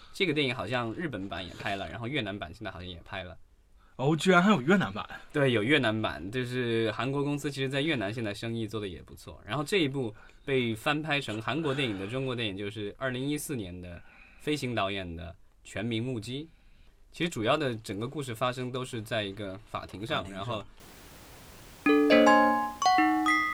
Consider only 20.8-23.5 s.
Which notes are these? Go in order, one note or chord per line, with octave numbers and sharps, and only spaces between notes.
D4 A4
A#3 D4 C5 C#5 D#5
G#5 C6 G#6
F#5 C#6
D#4
D#6 B6 C7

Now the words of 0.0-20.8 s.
这个电影好像日本版也拍了，然后越南版现在好像也拍了。哦，居然还有越南版，对，有越南版，就是韩国公司其实在越南现在生意做的也不错。然后这一部被翻拍成韩国电影的中国电影，就是二零一四年的飞行导演的《全民目击》。其实主要的整个故事发生都是在一个法庭上，然后